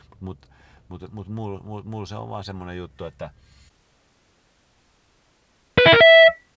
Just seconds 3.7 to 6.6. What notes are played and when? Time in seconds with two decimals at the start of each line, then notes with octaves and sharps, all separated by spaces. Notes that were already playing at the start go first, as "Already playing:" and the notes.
5.78 B4
5.86 E4
5.93 A#4
6.01 E5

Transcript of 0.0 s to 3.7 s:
Mutta mut, mut, mulla mul, mul se on vaan semmoinen juttu, että,